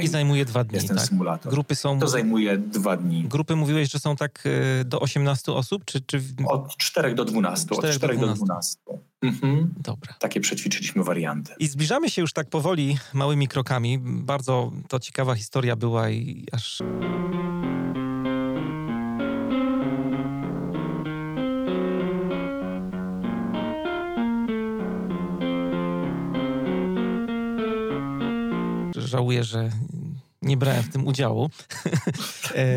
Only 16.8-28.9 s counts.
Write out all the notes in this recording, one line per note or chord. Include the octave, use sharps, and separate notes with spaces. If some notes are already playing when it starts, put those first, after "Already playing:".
Already playing: A#2 F#3
F3
F3
C3
C3
C4
D#3
A#2
C#4
C4
C#3
C#3
F2
D#3
D#3
C4
F#3
F3
C#4
F#2
F#2
A#2
D#4
F4
A#3
A3
F#2
F3
C4
F3
C#3
C4
F#3
A#3
A#3
A3
C#3
A#3
F3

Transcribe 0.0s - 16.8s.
I zajmuje dwa dni. Jest ten tak? symulator. Grupy są. To zajmuje dwa dni. Grupy mówiłeś, że są tak y, do 18 osób? Czy, czy... Od 4 do 12. 4 od 4 do 12. Do 12. Mhm. Dobra. Takie przećwiczyliśmy warianty. I zbliżamy się już tak powoli, małymi krokami. Bardzo to ciekawa historia była i aż